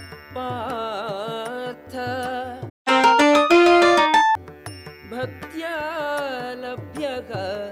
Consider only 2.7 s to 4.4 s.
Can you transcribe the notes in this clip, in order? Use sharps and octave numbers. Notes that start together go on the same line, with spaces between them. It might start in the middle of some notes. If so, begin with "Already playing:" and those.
C4 A#4
A#4
D4 D5
D#6
F4 D#5
D#5
D5
D#4
A5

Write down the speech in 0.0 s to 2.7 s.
పార్థ